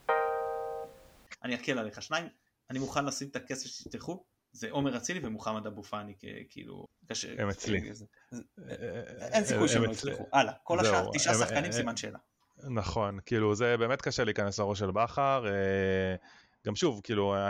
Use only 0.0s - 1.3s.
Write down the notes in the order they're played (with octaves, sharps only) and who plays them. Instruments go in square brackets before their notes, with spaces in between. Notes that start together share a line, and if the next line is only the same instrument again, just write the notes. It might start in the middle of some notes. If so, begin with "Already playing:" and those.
[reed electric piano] A#4 C5 D#5 G5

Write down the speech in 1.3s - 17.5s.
אני אקל עליך שניים אני מוכן לשים את הכסף שתפתחו זה עומר אצילי ומוחמד אבו פאני כאילו קשה. הם אצלי. אין סיכוי שהם לא יצליחו. הלאה, כל השאר, תשעה שחקנים סימן שאלה. נכון, כאילו זה באמת קשה להיכנס לראש של בכר. אה, גם שוב, כאילו